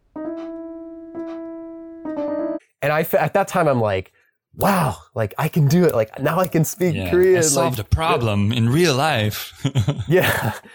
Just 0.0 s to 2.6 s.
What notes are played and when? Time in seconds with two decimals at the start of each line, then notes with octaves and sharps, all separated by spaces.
0.16 D#4
0.25 E4
1.15 E4
2.05 D#4
2.16 D4
2.28 D#4
2.39 E4